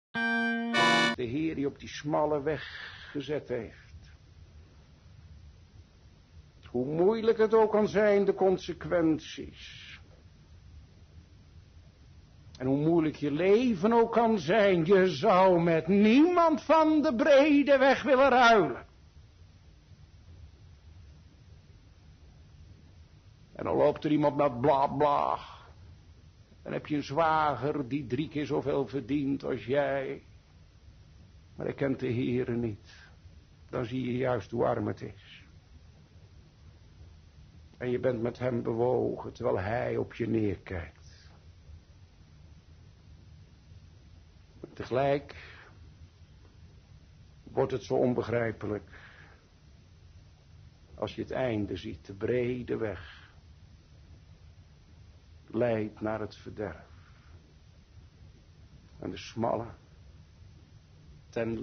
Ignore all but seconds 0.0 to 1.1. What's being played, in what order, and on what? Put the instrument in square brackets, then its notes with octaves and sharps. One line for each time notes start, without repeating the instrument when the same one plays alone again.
[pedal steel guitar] A#3 [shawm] G5
[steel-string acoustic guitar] F2 C#3 E3 [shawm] F#4 [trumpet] D5